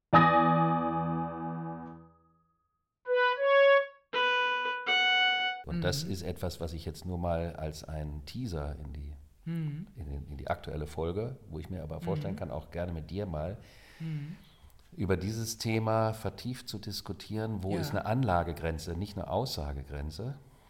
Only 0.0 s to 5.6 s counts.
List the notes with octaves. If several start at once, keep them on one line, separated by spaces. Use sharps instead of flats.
E2 D5 G#5 D#6 A#6
B4
C#5
B4
F#5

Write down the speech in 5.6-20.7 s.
Und das ist etwas, was ich jetzt nur mal als einen Teaser in die, in, den, in die aktuelle Folge, wo ich mir aber vorstellen kann, auch gerne mit dir mal über dieses Thema vertieft zu diskutieren, wo Ja. ist eine Anlagegrenze, nicht eine Aussagegrenze,